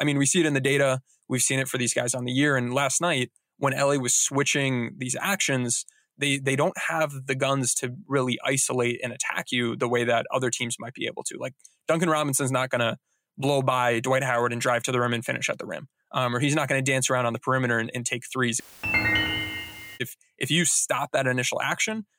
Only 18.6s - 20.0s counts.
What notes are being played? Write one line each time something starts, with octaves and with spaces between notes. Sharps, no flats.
E7
C7
A#6
F#7
F7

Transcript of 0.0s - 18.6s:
I mean, we see it in the data. We've seen it for these guys on the year. And last night when LA was switching these actions, they they don't have the guns to really isolate and attack you the way that other teams might be able to. Like Duncan Robinson's not going to blow by Dwight Howard and drive to the rim and finish at the rim, um, or he's not going to dance around on the perimeter and, and, take threes.